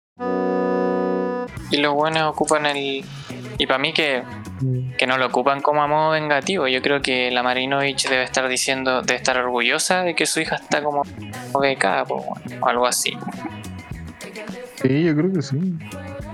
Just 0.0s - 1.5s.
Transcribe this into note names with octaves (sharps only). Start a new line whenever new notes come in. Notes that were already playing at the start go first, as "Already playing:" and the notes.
F#2 B3